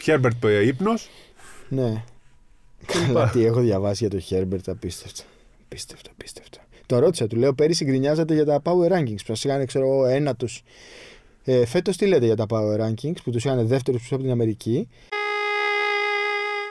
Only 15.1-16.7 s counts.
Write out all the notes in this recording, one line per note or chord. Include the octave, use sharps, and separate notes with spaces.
G#4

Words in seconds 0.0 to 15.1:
Χέρμπερτ ύπνο. Ναι. Καλά, τι έχω διαβάσει για τον Χέρμπερτ, απίστευτο. Απίστευτο, απίστευτο. Το ρώτησα, του λέω πέρυσι γκρινιάζατε για τα Power Rankings που σας είχαν, ξέρω εγώ, ένα του. Ε, Φέτος τι λέτε για τα Power Rankings που τους είχαν δεύτερου από την Αμερική